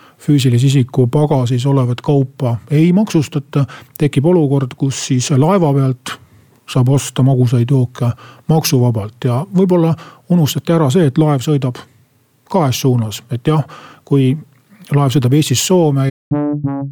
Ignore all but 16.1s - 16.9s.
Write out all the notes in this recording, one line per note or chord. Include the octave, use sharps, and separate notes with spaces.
D3
C#3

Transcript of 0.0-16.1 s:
füüsilise isiku pagasis olevat kaupa ei maksustata, tekib olukord, kus siis laeva pealt saab osta magusaid jooke maksuvabalt ja võib-olla unustati ära see, et laev sõidab kahes suunas, et jah, kui laev sõidab Eestist Soome